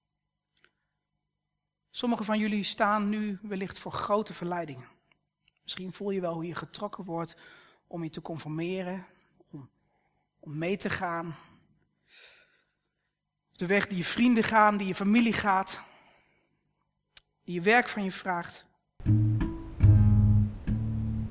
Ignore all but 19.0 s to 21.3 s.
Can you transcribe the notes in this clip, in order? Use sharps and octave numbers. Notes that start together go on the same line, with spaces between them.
A2 D#4
E4
F1 G#2
D2 A2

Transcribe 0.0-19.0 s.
Sommigen van jullie staan nu wellicht voor grote verleidingen. Misschien voel je wel hoe je getrokken wordt om je te conformeren, om, om mee te gaan. Op de weg die je vrienden gaan, die je familie gaat, die je werk van je vraagt.